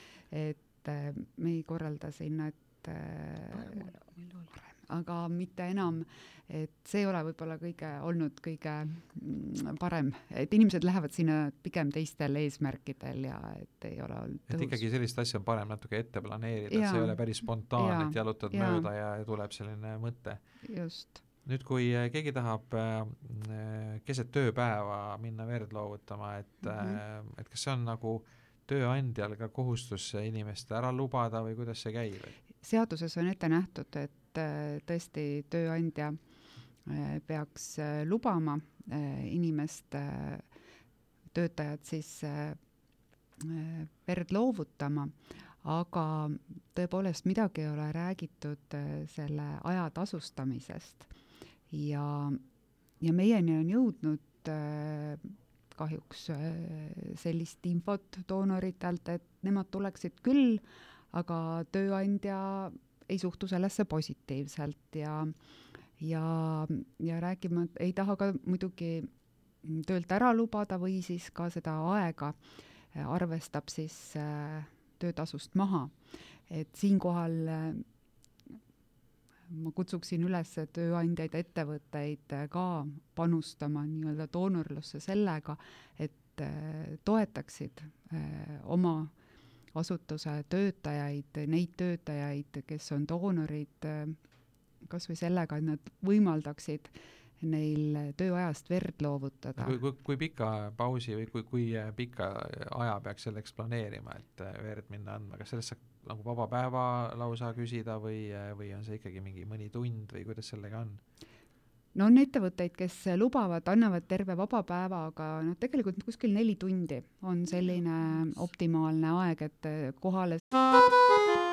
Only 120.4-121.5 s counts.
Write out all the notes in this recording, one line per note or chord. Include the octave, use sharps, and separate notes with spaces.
C4
B4
B4
G#4
F4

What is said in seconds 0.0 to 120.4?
et äh, me ei korralda sinna, et parem, aga mitte enam, et see ei ole võib-olla kõige, olnud kõige mm, parem, et inimesed lähevad sinna pigem teistel eesmärkidel ja et ei ole olnud tõhus. et ikkagi sellist asja on parem natuke ette planeerida, et see ei ole päris spontaanne, et jalutad ja. mööda ja, tuleb selline mõte. just nüüd, kui äh, keegi tahab äh, keset tööpäeva minna verd loovutama, et mm, -hmm. et kas see on nagu tööandjal ka kohustus see inimest ära lubada või kuidas see käib? seaduses on ette nähtud, et äh, tõesti tööandja äh, peaks äh, lubama inimest, töötajat siis verd loovutama, aga tõepoolest midagi ei ole räägitud selle aja tasustamisest. ja, ja meieni on jõudnud kahjuks sellist infot doonoritelt, et nemad tuleksid küll, aga tööandja ei suhtu sellesse positiivselt ja ja, ja räägime, ei taha ka muidugi töölt ära lubada või siis ka seda aega arvestab siis äh, töötasust maha. et siinkohal äh, ma kutsuksin üles tööandjaid, ettevõtteid ka panustama nii-öelda doonorlusse sellega, et äh, toetaksid oma asutuse töötajaid, neid töötajaid, kes on doonorid, kas või sellega, et nad võimaldaksid neil tööajast verd loovutada. kui, kui, kui pika pausi või kui, kui pika aja peaks selleks planeerima, et verd minna andma, kas sellest saab nagu vaba päeva lausa küsida või, või on see ikkagi mingi mõni tund või kuidas sellega on? no on ettevõtteid, kes lubavad, annavad terve vaba päeva, aga noh, tegelikult kuskil neli tundi on selline optimaalne aeg, et kohale